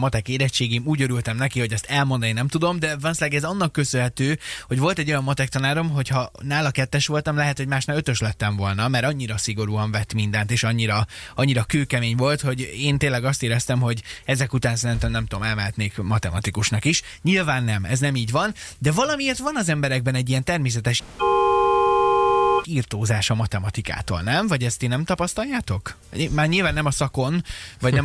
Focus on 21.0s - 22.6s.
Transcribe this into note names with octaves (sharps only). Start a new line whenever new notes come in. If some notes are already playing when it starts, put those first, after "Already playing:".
G4 A#4 G#5 C6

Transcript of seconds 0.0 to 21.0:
matek érettségim, úgy örültem neki, hogy ezt elmondani nem tudom, de vanszlag ez annak köszönhető, hogy volt egy olyan matek tanárom, hogy ha nála kettes voltam, lehet, hogy másnál ötös lettem volna, mert annyira szigorúan vett mindent, és annyira, annyira kőkemény volt, hogy én tényleg azt éreztem, hogy ezek után szerintem nem tudom, elmehetnék matematikusnak is. Nyilván nem, ez nem így van, de valamiért van az emberekben egy ilyen természetes